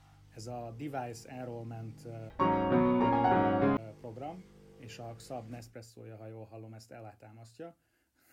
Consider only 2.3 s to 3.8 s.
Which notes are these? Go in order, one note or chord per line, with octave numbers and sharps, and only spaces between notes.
G#2 F#3 C#4 A#5 C#6
B2 F#3 B3
A#2 A#3 C#4 A#5
G#5
F#5 A#5
G#2 F#3 C#4
C#3 G#3